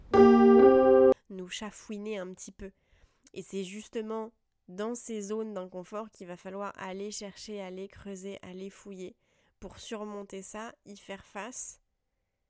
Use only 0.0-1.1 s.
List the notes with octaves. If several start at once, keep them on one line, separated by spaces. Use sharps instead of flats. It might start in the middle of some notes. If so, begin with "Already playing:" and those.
A#3 G4
C4 G4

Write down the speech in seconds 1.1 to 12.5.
nous chafouiner un petit peu. Et c'est justement dans ces zones d'inconfort qu'il va falloir aller chercher, aller creuser, aller fouiller pour surmonter ça, y faire face,